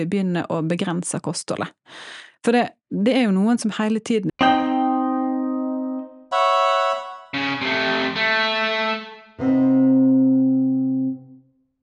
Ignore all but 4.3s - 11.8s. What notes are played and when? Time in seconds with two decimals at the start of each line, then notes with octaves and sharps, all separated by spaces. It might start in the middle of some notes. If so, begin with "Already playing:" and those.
4.41 C4 D#4 G5
6.32 C#5 E5 F#5 B5
7.34 C#3
7.61 C3 A3
8.16 A3
9.38 C3 B3 C4 D#4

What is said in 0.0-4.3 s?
vi begynner å begrense kostholdet. For det, det, er jo noen som hele tiden